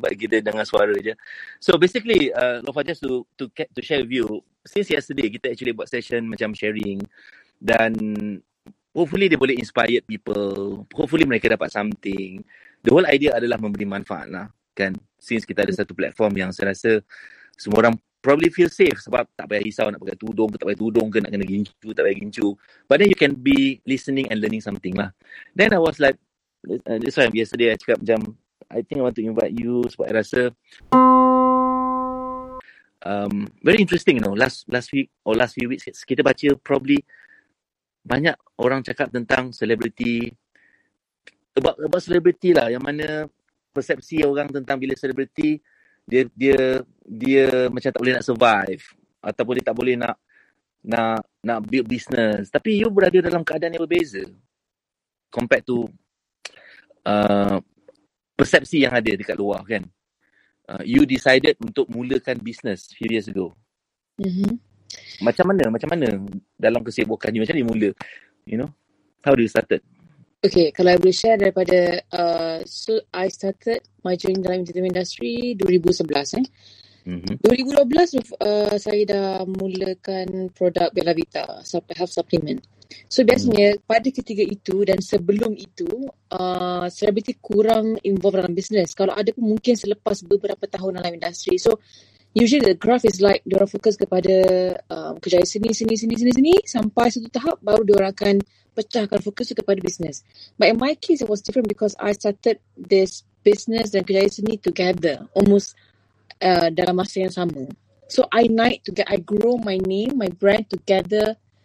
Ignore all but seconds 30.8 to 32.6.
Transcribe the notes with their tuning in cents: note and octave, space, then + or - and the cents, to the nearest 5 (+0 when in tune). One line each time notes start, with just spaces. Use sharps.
C4 -30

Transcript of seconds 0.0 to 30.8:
But kita dengar suara je. So, basically, uh, Lofa, just to, to, to share with you, since yesterday, kita actually buat session macam sharing. Dan hopefully dia boleh inspire people. Hopefully mereka dapat something. The whole idea adalah memberi manfaat lah. Kan? Since kita ada satu platform yang saya rasa semua orang probably feel safe sebab tak payah risau nak pakai tudung ke tak pakai tudung ke nak kena gincu tak payah gincu. But then you can be listening and learning something lah. Then I was like, uh, that's why yesterday I cakap macam, I think I want to invite you sebab I rasa